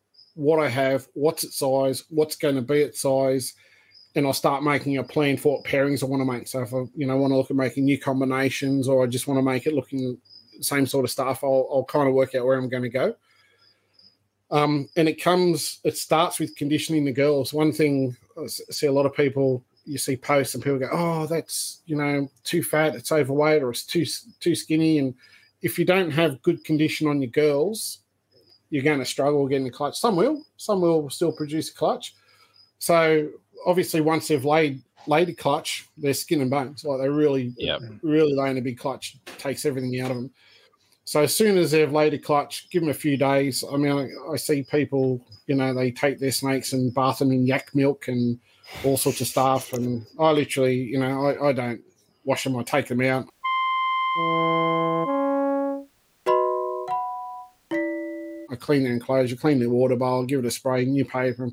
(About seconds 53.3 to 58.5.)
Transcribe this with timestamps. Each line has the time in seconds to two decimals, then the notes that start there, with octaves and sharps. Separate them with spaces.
53.45 C6
54.18 E3
55.06 C#4
56.26 F#4 B4 D#5 B5 C6
56.88 F#5 B5
57.71 E4 D5 B6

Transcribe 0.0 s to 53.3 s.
what I have, what's its size, what's going to be its size, and I'll start making a plan for what pairings I want to make. So if I, you know, want to look at making new combinations, or I just want to make it looking same sort of stuff, I'll, I'll kind of work out where I'm going to go. Um, and it comes, it starts with conditioning the girls. One thing I see a lot of people, you see posts and people go, "Oh, that's you know too fat, it's overweight, or it's too too skinny." And if you don't have good condition on your girls, you're going to struggle getting the clutch. Some will, some will still produce a clutch. So obviously, once they've laid laid a clutch, they're skin and bones. Like they really, Yep. really laying a big clutch takes everything out of them. So as soon as they've laid a clutch, give them a few days. I mean, I, I see people, you know, they take their snakes and bath them in yak milk and all sorts of stuff. And I literally, you know, I, I don't wash them. I take them out.